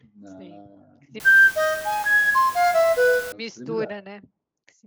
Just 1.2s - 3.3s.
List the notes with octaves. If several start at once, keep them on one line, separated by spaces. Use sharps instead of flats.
G6
D#5
G#5
G#6
C6
F5
E5
B4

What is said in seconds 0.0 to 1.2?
na. Se